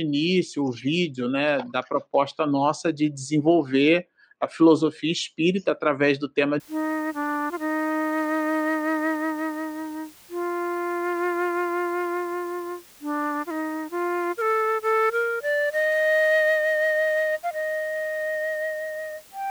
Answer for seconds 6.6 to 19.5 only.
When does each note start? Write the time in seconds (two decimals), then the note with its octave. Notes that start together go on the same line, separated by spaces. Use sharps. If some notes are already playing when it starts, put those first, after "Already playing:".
6.69 D#4
7.14 D4
7.51 F4
7.59 D#4
10.30 F4
13.02 D4
13.46 F4
13.51 D#4
13.91 F4
14.37 A#4
14.41 A4
14.82 A4
15.12 A#4
15.42 D5
15.72 D#5
17.43 F5
17.53 D#5
19.33 G5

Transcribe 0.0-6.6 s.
início, o vídeo, né, da proposta nossa de desenvolver a filosofia espírita através do tema